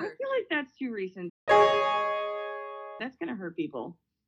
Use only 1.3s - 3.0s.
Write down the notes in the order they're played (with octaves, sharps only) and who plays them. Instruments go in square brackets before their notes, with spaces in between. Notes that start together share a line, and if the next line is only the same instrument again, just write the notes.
[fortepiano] G#4 C#5 D#5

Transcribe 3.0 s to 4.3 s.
That's gonna hurt people.